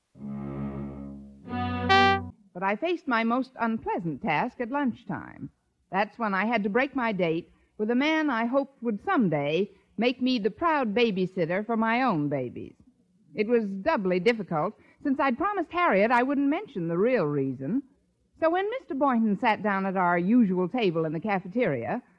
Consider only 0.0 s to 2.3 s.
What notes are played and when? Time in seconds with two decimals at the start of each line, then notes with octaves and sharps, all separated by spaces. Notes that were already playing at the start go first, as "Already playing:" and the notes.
0.19 C#2
1.45 F#2 F#3 B3
1.90 G4